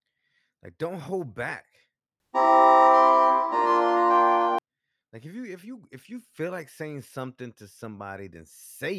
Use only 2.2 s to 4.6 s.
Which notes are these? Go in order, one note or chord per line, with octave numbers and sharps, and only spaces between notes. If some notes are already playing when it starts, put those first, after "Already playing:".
C4 E4 G4 A#5
C6
C6
A#3 D4 F4 A#5
C6
C6
A#5
G5
G5